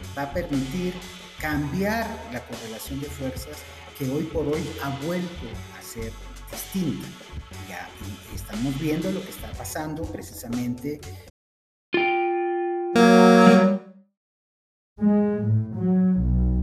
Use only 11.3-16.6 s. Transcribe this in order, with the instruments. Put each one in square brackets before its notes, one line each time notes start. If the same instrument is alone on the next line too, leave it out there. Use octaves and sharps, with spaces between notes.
[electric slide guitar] F4 G5
[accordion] F#3 [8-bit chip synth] A#3
[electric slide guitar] G3
[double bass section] G#3
A2
F#3
B1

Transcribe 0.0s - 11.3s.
va a permitir cambiar la correlación de fuerzas que hoy por hoy ha vuelto a ser distinta. Ya estamos viendo lo que está pasando precisamente